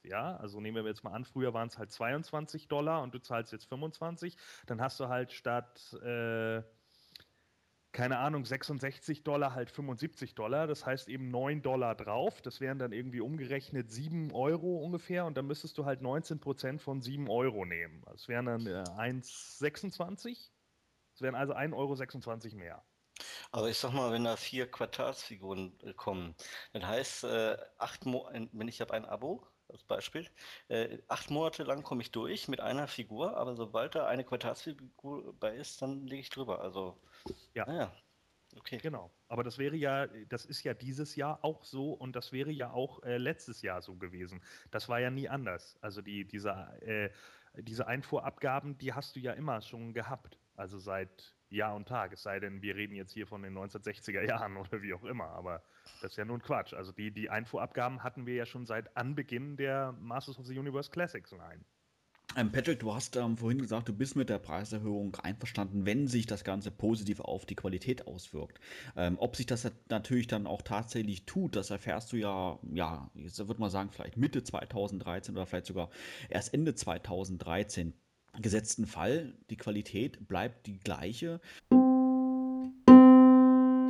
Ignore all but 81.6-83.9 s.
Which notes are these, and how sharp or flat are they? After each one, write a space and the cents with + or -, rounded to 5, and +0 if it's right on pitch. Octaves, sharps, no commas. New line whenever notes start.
C4 -15
C4 -25